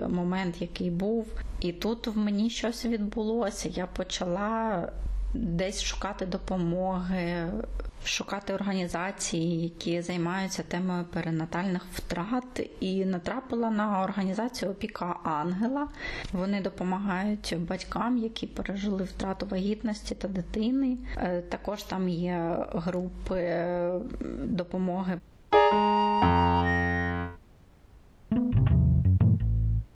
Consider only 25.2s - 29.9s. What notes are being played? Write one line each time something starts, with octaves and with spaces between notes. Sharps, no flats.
G#4 D5 A#5
G#3
F2
A#6
A3 B3
G1 A2 C3
A1 D#2 C3 F3
F#2
G2 A#2 E3 A3
A1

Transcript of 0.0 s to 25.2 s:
момент, який був. І тут в мені щось відбулося. Я почала десь шукати допомоги, шукати організації, які займаються темою перинатальних втрат, і натрапила на організацію Опіка Ангела. Вони допомагають батькам, які пережили втрату вагітності та дитини. Е, також там є групи допомоги